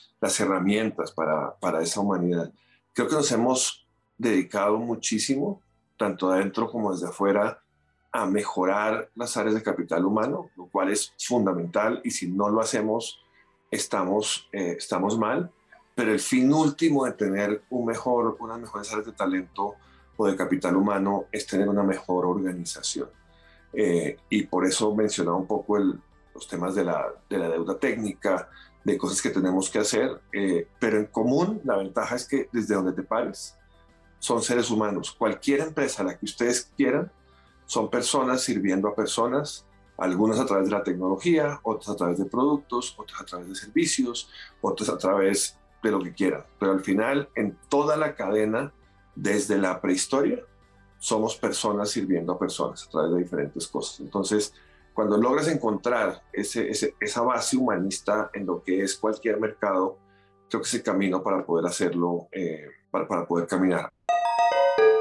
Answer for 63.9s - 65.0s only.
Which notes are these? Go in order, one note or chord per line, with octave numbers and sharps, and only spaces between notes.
F5
A#5
F5
C#5
A4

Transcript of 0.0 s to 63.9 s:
las herramientas para, para esa humanidad. Creo que nos hemos dedicado muchísimo tanto adentro como desde afuera, a mejorar las áreas de capital humano, lo cual es fundamental y si no lo hacemos, estamos, eh, estamos mal. Pero el fin último de tener un mejor, unas mejores áreas de talento o de capital humano es tener una mejor organización. Eh, y por eso mencionaba un poco los temas de la, de la, deuda técnica, de cosas que tenemos que hacer, eh, pero en común la ventaja es que desde donde te pares, son seres humanos. Cualquier empresa, la que ustedes quieran, son personas sirviendo a personas, algunas a través de la tecnología, otras a través de productos, otras a través de servicios, otras a través de lo que quieran. Pero al final, en toda la cadena, desde la prehistoria, somos personas sirviendo a personas a través de diferentes cosas. Entonces, cuando logras encontrar ese, esa base humanista en lo que es cualquier mercado, creo que es el camino para poder hacerlo, eh, para, para poder caminar.